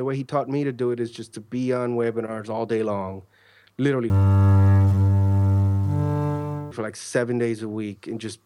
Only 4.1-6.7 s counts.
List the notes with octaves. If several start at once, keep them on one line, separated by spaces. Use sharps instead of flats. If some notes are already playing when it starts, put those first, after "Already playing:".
Already playing: G2
G2
D3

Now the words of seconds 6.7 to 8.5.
for like seven days a week and just